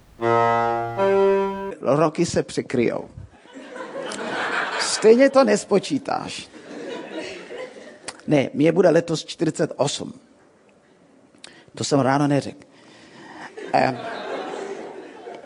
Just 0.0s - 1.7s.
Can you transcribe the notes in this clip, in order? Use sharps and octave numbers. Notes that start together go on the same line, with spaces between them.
A#2
G3